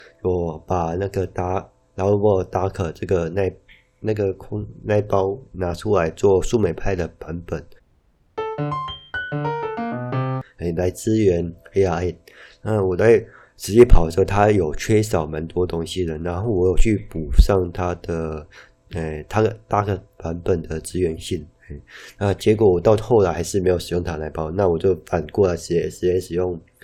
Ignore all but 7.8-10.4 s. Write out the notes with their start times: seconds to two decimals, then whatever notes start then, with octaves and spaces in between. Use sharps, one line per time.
8.38 A4
8.58 D3
8.71 C6
8.88 G7
9.14 F#6
9.32 D3
9.45 A#4
9.63 A4
9.77 A#3
9.92 B2
10.12 C3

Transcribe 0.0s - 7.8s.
我把那个搭，然后我达克这个那那个空那包拿出来做树莓派的版本，